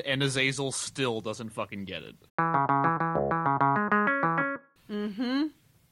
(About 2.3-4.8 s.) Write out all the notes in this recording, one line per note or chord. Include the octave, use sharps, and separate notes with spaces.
E3
C#3
C#3
E3
E3
C#2
E3
C#3
C#3
G#3
G#3
C#4
E3
C#4